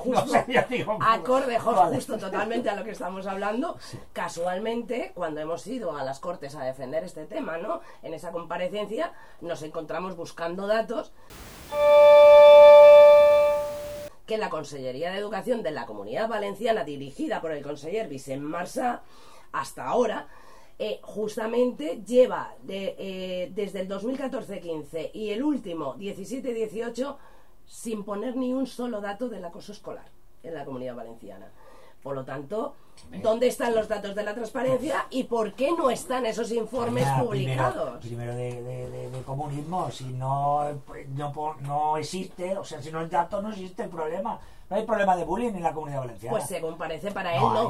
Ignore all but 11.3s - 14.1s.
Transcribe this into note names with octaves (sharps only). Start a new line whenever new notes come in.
D5 A5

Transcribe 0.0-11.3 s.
Justo. No sé, digo, acorde jo- vale. justo totalmente a lo que estamos hablando. Casualmente, cuando hemos ido a las Cortes a defender este tema, ¿no? En esa comparecencia nos encontramos buscando datos